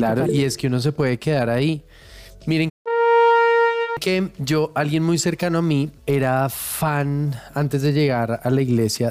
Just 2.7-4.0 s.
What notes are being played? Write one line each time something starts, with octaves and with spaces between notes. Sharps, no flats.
A#4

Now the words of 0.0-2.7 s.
claro, total. y es que uno se puede quedar ahí. Miren